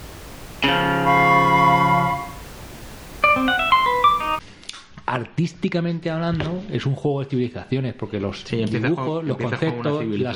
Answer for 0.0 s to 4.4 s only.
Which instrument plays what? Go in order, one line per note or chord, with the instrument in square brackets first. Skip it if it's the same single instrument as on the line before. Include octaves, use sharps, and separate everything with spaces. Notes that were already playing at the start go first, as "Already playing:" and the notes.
[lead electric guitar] C#3 F3
[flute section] F5 B5 C#6
[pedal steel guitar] D5
C4
F#5
E5
C6
B4
D6
D#4